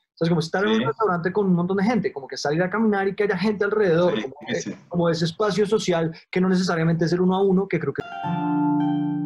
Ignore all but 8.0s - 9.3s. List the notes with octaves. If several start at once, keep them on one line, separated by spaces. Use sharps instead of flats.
F5
G5
D3 F3 C4 A5
G5